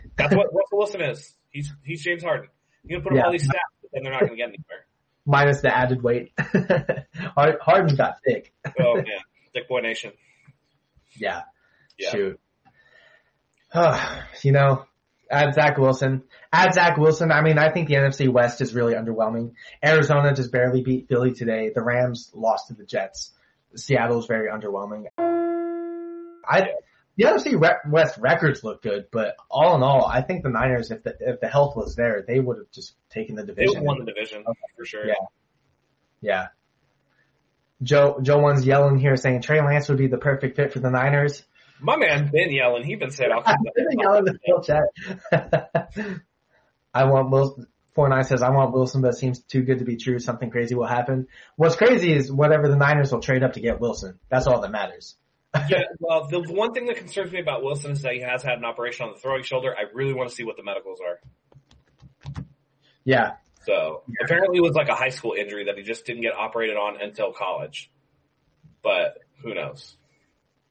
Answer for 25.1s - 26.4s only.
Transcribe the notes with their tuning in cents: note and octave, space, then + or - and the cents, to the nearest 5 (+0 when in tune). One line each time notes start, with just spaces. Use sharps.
F4 -45